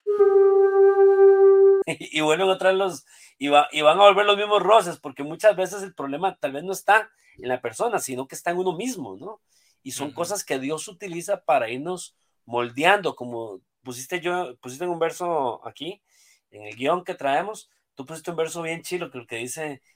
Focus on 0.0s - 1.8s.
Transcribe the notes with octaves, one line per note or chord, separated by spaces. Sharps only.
G#4
G4